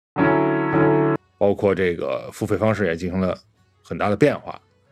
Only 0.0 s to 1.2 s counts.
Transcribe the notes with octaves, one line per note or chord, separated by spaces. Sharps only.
D3 F#3 C#4 E4
D3 F#3 C#4 E4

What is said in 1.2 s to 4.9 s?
包括这个付费方式也进行了很大的变化。